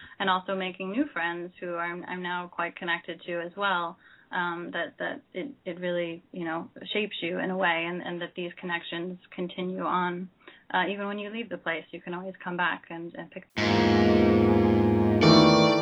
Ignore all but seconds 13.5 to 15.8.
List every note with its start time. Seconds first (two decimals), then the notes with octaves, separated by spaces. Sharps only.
13.58 E2 G#2 A#3 F4
15.23 D#3 E3 A3 D5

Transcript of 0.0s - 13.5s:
and also making new friends who I'm I'm now quite connected to as well. Um that that it it really, you know, shapes you in a way and and that these connections continue on uh even when you leave the place you can always come back and and pick